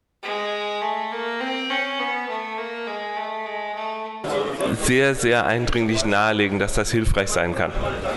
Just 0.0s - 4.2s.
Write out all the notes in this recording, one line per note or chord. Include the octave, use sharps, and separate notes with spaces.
G#3
A3
A#3
C4
C#4
B3
A3
A#3
G#3
A3
G#3
A3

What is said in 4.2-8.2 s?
sehr, sehr eindringlich nahelegen, dass das hilfreich sein kann.